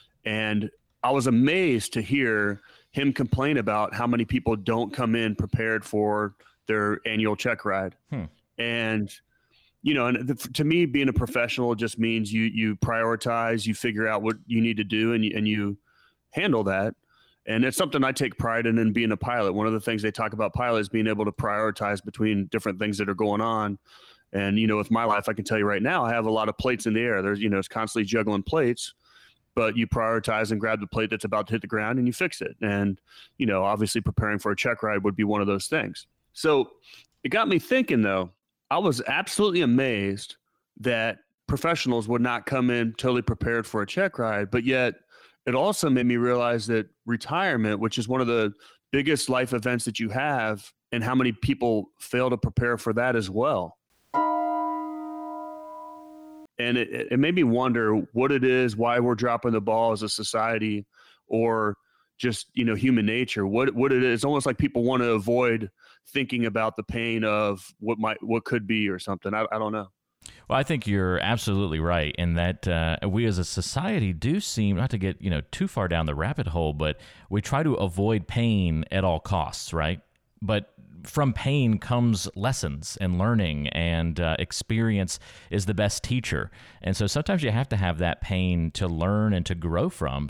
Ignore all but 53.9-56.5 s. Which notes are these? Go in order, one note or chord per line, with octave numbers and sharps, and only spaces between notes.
D#4 A#4 F5 B5